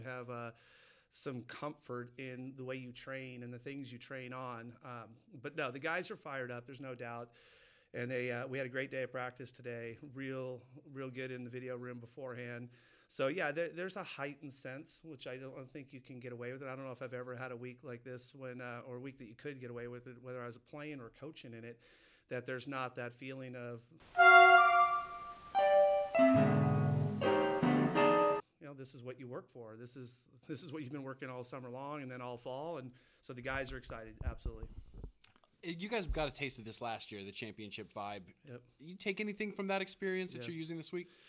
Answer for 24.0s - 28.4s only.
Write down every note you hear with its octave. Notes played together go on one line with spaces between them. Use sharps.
F#4 F5
D6
D5 G5
C4 E5
G#2 B2 D3 G#3
D#4 G4 G#4 C5 C#5
D3 F3 F#3 A3 B3
D#4 G#4 D5 D#5 A5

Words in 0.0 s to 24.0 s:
have uh, some comfort in the way you train and the things you train on. Um, but no, the guys are fired up. There's no doubt and they uh, we had a great day of practice today real real good in the video room beforehand so yeah there, there's a heightened sense which i don't think you can get away with it i don't know if i've ever had a week like this when uh, or a week that you could get away with it whether i was playing or coaching in it that there's not that feeling of